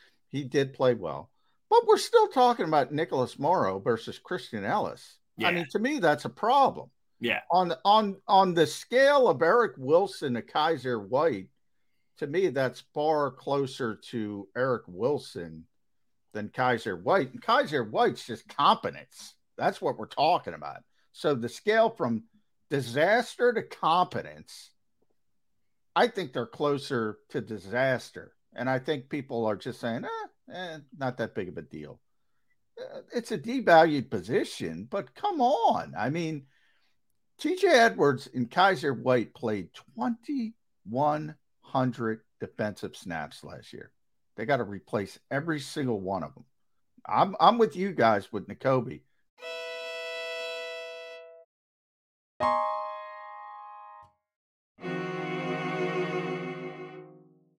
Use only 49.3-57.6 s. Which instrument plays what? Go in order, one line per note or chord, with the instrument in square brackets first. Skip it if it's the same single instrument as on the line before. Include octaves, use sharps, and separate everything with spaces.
[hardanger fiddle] B4 E5
[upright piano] D#5 G#5 A#5 C6 C#6
[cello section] D#3 F3 C4 F#4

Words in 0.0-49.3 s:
he did play well. But we're still talking about Nicholas Morrow versus Christian Elliss. Yeah. I mean, to me, that's a problem. Yeah. On on on the scale of Eric Wilson to Kyzir White, to me, that's far closer to Eric Wilson than Kyzir White. And Kyzir White's just competence. That's what we're talking about. So the scale from disaster to competence, I think they're closer to disaster. And I think people are just saying, eh, eh not that big of a deal. Uh, it's a devalued position, but come on. I mean, TJ Edwards and Kyzir White played 2,100 defensive snaps last year. They got to replace every single one of them. I'm, I'm with you guys with Nakobe.